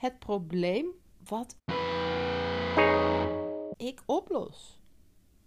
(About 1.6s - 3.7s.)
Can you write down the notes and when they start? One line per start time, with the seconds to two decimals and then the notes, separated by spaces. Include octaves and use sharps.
1.69 F2 B4
2.77 D#4 G#4 C#5